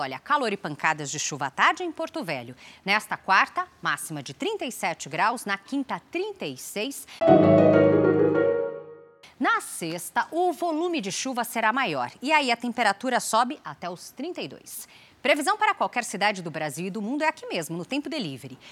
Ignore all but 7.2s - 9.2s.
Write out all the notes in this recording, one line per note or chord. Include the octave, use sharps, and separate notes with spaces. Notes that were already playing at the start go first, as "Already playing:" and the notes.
E5
G#2 D#3 F#3 D#5 F#5
C#5 E5
B4 D#5
A#4 C#5
G#4
F#4 A#4
G#4 B4
A#4 C#5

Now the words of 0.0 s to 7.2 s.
Olha, calor e pancadas de chuva à tarde em Porto Velho. Nesta quarta, máxima de 37 graus. Na quinta, 36.